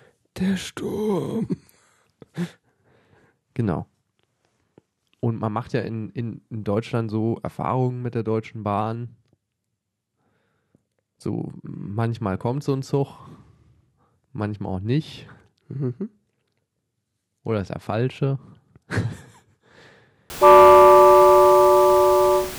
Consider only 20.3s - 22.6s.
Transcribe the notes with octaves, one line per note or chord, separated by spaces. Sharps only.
F#4 D5 A5 B5 D6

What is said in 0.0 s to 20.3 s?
der Sturm. Genau. Und man macht ja in, in, in Deutschland so Erfahrungen mit der Deutschen Bahn. So, manchmal kommt so ein Zug, manchmal auch nicht. Mhm. Oder ist er falsche?